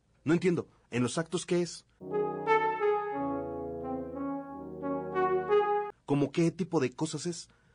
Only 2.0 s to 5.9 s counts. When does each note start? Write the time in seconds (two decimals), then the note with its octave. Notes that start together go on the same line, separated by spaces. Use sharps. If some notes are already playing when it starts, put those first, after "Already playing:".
Already playing: F#2 D#3 F#3
2.11 G#4
2.45 A4
2.78 G#4
3.12 E2 C#3 E3 C#4
3.80 C4
4.13 C#4
4.47 D#2 D#3 F#3
4.81 C#4
5.14 F#4
5.48 G#4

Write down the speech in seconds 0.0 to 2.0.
No entiendo. ¿En los actos qué es?